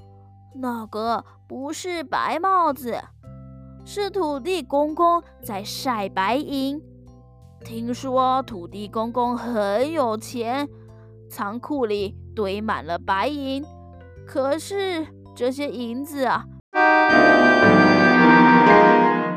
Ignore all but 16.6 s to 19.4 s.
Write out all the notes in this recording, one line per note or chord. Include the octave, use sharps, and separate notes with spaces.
D#4 F#4 G4
D2 D3 B3 D#4 F4 G6
G#2 D#3 F3 G3 A3 B3
E3 C4 A#4
G#3 F4 C7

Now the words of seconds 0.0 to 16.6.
：“那个不是白帽子，是土地公公在晒白银。听说土地公公很有钱，仓库里堆满了白银，可是这些银子啊，